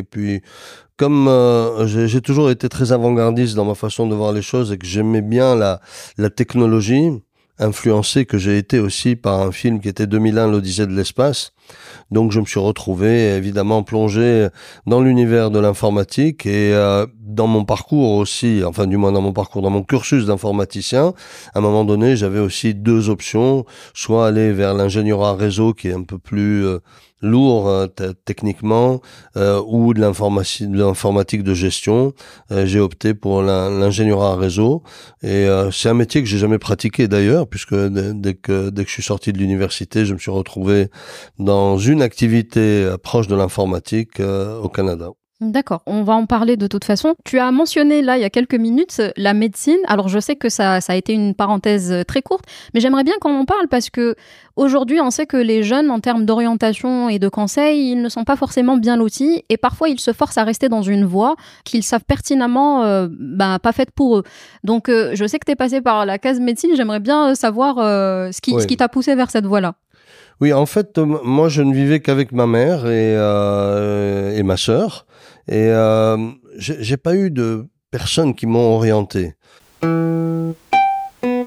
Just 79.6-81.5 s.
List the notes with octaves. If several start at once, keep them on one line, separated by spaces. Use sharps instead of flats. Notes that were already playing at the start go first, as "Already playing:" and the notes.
E3
G5
B3